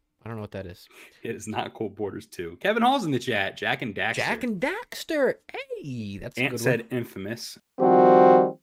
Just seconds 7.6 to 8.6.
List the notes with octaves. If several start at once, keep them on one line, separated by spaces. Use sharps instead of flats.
D#3 F3 G3 C4 F#4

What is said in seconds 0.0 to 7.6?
I don't know what that is. It is not Cold Borders 2. Kevin Hall's in the chat. Jak and Daxter. Jak and Daxter. Hey, that's Ant said one. infamous.